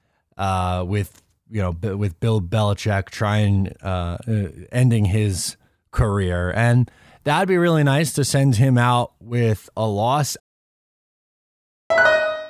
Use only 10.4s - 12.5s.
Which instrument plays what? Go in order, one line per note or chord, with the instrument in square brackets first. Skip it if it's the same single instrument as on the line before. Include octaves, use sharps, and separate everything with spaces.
[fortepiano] E5
F#6
D#5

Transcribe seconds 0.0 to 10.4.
uh, with you know, with Bill Belichick trying uh, uh, ending his career, and that'd be really nice to send him out with a loss.